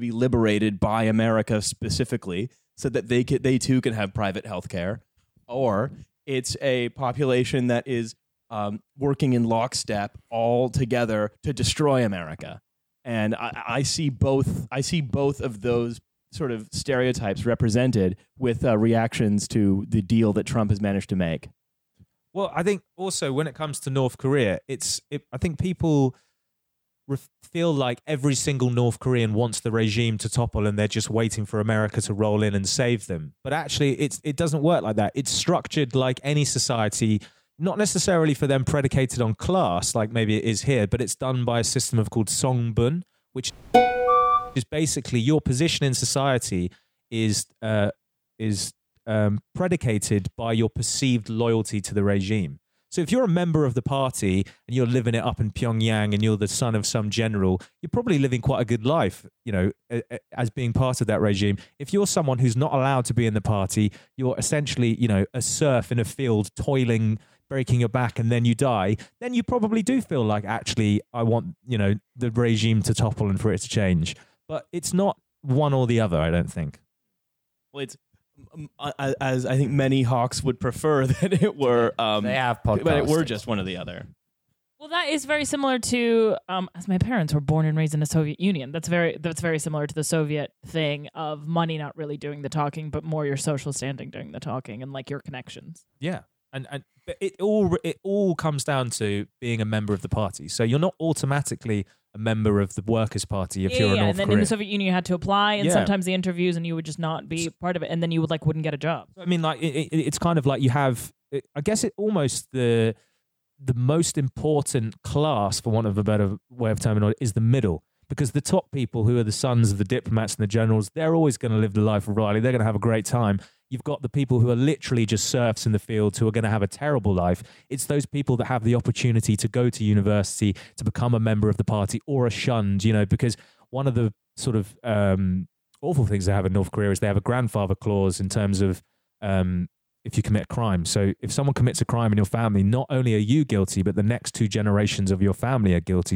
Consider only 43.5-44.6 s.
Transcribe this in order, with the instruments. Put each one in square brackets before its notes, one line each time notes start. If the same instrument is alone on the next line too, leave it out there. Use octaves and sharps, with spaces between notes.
[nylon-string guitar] B4 F#5
[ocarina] D6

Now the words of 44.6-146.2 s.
is basically your position in society is uh, is um, predicated by your perceived loyalty to the regime. So if you're a member of the party and you're living it up in Pyongyang and you're the son of some general, you're probably living quite a good life, you know, as being part of that regime. If you're someone who's not allowed to be in the party, you're essentially, you know, a serf in a field toiling, breaking your back and then you die, then you probably do feel like actually I want, you know, the regime to topple and for it to change. But it's not one or the other, I don't think. Well, it's as I think many hawks would prefer that it were. Um, They have but it were just one or the other. Well, that is very similar to um, as my parents were born and raised in the Soviet Union. That's very that's very similar to the Soviet thing of money not really doing the talking, but more your social standing doing the talking and like your connections. Yeah, and and it all it all comes down to being a member of the party. So you're not automatically a member of the Workers' Party if yeah, you're yeah. And then in the Soviet Union, you had to apply, and Yeah. sometimes the interviews, and you would just not be part of it, and then you would like wouldn't get a job. I mean, like it, it, it's kind of like you have. It, I guess it almost the the most important class, for want of a better way of terminology, is the middle. Because the top people, who are the sons of the diplomats and the generals, they're always going to live the life of Riley. They're going to have a great time. You've got the people who are literally just serfs in the fields who are going to have a terrible life. It's those people that have the opportunity to go to university, to become a member of the party, or are shunned, you know, because one of the sort of um, awful things they have in North Korea is they have a grandfather clause in terms of um, if you commit a crime. So if someone commits a crime in your family, not only are you guilty, but the next two generations of your family are guilty,